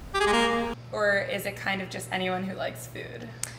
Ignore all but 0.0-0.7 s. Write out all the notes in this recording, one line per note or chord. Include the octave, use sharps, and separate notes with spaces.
G4
G#4
G#3
A#3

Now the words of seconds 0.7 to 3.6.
or is it kind of just anyone who likes food?